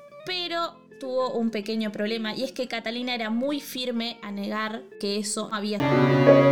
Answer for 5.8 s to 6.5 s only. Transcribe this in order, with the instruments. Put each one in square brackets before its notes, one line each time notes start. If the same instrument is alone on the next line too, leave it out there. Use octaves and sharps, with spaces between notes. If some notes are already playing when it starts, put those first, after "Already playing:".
Already playing: [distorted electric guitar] C#3 [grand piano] D4
[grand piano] B2
B2
C#4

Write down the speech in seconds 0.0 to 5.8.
pero tuvo un pequeño problema y es que Catalina era muy firme a negar que eso había